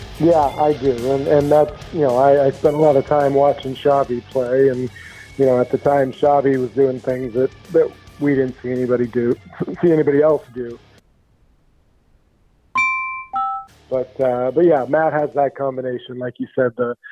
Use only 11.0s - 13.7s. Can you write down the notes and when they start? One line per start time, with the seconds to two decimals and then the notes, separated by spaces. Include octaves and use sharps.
12.75 C6 D7
13.33 G5 E6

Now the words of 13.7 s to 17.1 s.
But uh, but yeah, Matt has that combination, like you said, the